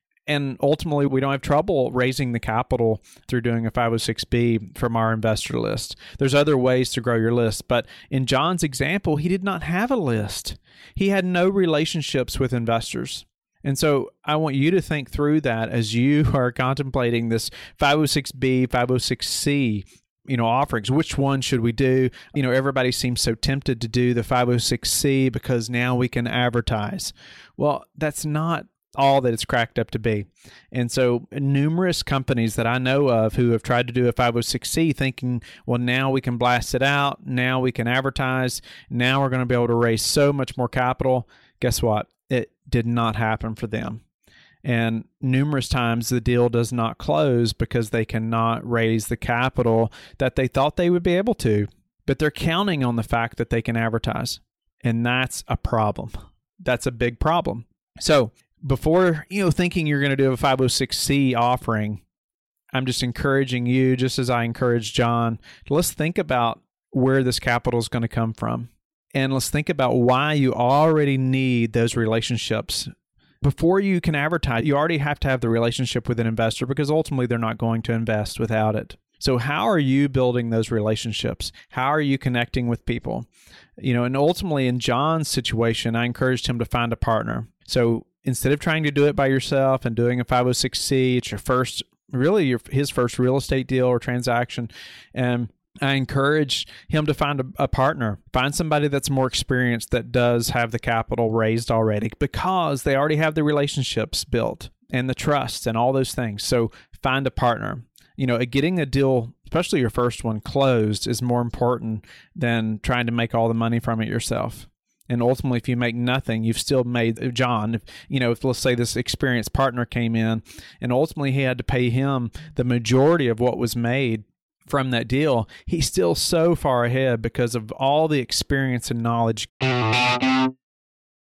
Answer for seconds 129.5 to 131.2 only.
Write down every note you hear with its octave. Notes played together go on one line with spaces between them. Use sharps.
C3
B2
A2
B2
C3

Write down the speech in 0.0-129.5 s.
and ultimately, we don't have trouble raising the capital through doing a 506B from our investor list. There's other ways to grow your list, but in John's example, he did not have a list. He had no relationships with investors. And so I want you to think through that as you are contemplating this 506B, 506C you know offerings which one should we do you know everybody seems so tempted to do the 506c because now we can advertise well that's not all that it's cracked up to be. And so, numerous companies that I know of who have tried to do a 506c thinking, well, now we can blast it out, now we can advertise, now we're going to be able to raise so much more capital. Guess what? It did not happen for them. And numerous times the deal does not close because they cannot raise the capital that they thought they would be able to, but they're counting on the fact that they can advertise. And that's a problem. That's a big problem. So, before you know thinking you're going to do a 506c offering i'm just encouraging you just as i encourage john let's think about where this capital is going to come from. And let's think about why you already need those relationships. Before you can advertise, you already have to have the relationship with an investor because ultimately they're not going to invest without it. So, how are you building those relationships? How are you connecting with people? You know, and ultimately in John's situation, I encouraged him to find a partner. So, instead of trying to do it by yourself and doing a 506c, it's your first, really, your, his first real estate deal or transaction. And I encourage him to find a, a, partner, find somebody that's more experienced that does have the capital raised already because they already have the relationships built and the trust and all those things. So find a partner you know, getting a deal, especially your first one, closed is more important than trying to make all the money from it yourself. And ultimately, if you make nothing, you've still made John. If, you know, if let's say this experienced partner came in, and ultimately he had to pay him the majority of what was made from that deal, he's still so far ahead because of all the experience and knowledge